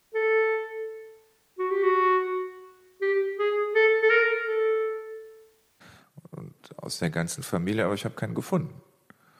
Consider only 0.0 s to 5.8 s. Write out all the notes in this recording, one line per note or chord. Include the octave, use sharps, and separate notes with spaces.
A4
F#4
G4
F#4
G4
G#4
A4
A4
A#4
A4